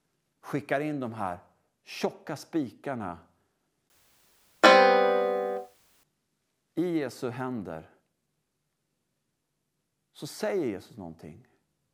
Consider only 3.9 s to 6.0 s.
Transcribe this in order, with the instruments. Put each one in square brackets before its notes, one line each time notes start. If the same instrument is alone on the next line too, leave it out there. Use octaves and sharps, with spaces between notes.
[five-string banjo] G3 B3 C4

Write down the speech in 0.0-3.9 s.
skickar in de här tjocka spikarna